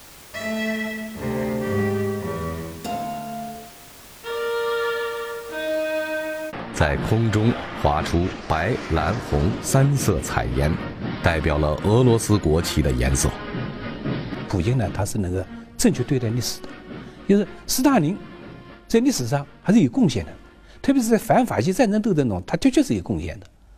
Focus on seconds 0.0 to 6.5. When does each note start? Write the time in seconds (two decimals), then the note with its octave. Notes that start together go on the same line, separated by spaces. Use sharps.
0.34 A3 E5
1.15 D2 C3
1.60 G#2 G4
2.20 E2
2.84 D2 A4 F5
4.24 A#4 D5
5.50 D#4